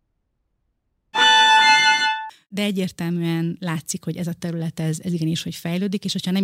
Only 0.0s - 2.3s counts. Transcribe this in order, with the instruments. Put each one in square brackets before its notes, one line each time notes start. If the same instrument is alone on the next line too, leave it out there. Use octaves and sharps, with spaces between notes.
[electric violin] B4 F#6 [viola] A5
[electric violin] F#6 C7